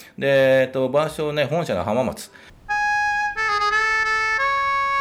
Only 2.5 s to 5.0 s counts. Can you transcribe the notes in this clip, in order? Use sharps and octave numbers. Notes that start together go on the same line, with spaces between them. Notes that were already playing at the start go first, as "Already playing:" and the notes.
G#5
A4
G#4
G#4
A4
A4
C#5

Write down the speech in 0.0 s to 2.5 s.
で、えっ、と、場所ね、本社が浜松。